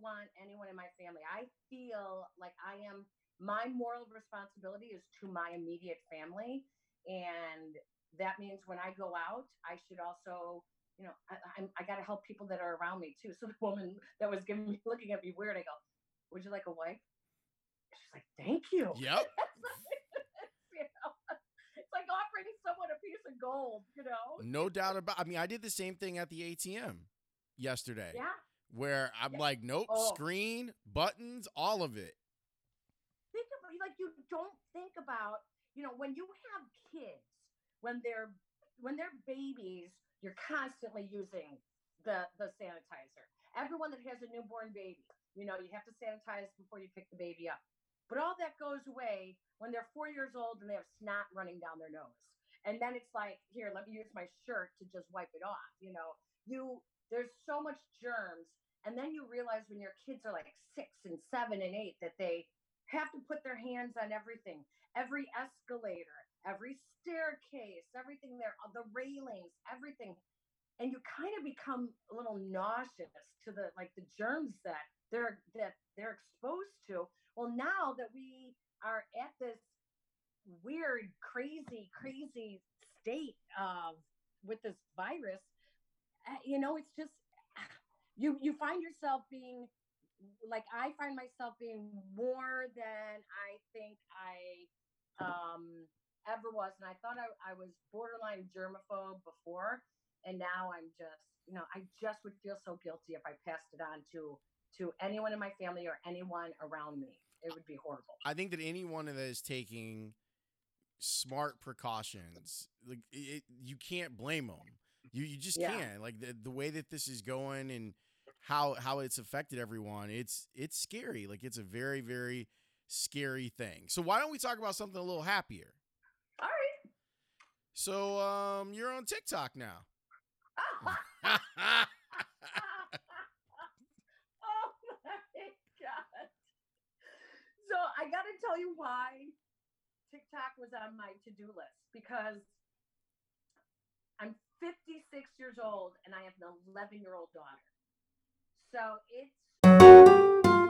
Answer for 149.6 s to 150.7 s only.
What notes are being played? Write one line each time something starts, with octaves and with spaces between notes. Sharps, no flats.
F#3
C#4 F#4 A#4 F#5
G4
F4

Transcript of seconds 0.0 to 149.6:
want anyone in my family. I feel like I am, my moral responsibility is to my immediate family. And that means when I go out, I should also, you know, I, I'm, I got to help people that are around me too. So the woman that was giving me, looking at me weird, I go, would you like a wipe? She's like, thank you. Yep. you know, it's like offering someone a piece of gold, you know? No doubt about. I mean, I did the same thing at the ATM yesterday, Yeah. where I'm Yeah. like, nope, Oh. screen, buttons, all of it. think about like you don't think about you know when you have kids when they're when they're babies you're constantly using the the sanitizer everyone that has a newborn baby you know you have to sanitize before you pick the baby up but all that goes away when they're four years old and they have snot running down their nose. And then it's like, here, let me use my shirt to just wipe it off. You know, you there's so much germs. And then you realize when your kids are like six and seven and eight that they have to put their hands on everything, every escalator, every staircase, everything there, uh, the railings, everything. And you kind of become a little nauseous to the like the germs that they're that they're exposed to. Well, now that we are at this weird, crazy, crazy state of with this virus, uh, you know, it's just you you find yourself being like I find myself being more than I think I um, ever was, and I thought I, I was borderline germaphobe before, and now I'm just you know I just would feel so guilty if I passed it on to to anyone in my family or anyone around me. It would be horrible. I think that anyone that is taking smart precautions, like it, you can't blame them. You you just Yeah. can't. Like the the way that this is going and how how it's affected everyone. It's it's scary. Like it's a very very scary thing. So why don't we talk about something a little happier? All right. So um you're on TikTok now. oh my god. So I got to tell you why TikTok was on my to-do list because I'm 56 years old and I have an 11-year-old daughter. So it's